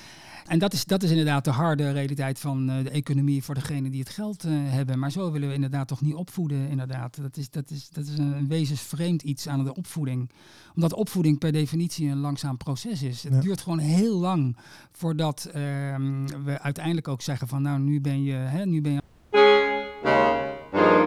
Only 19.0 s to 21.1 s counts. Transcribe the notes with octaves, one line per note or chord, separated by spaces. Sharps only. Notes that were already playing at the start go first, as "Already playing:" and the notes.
G#3 C#4 G#4
D#2 C#3 G#3
G2 F3 A#3 D#4 G#4